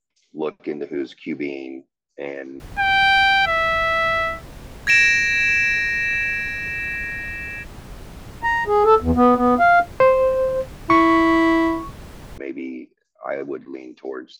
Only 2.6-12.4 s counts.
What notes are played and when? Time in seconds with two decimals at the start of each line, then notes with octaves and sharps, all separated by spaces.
2.79 G5
3.47 E5
4.87 G#6 A#6 D7 E7
8.43 A#5
8.67 G#4
8.85 A4
9.00 E2
9.16 B3
9.36 B3
9.60 F5
10.00 C5
10.90 E4 C#6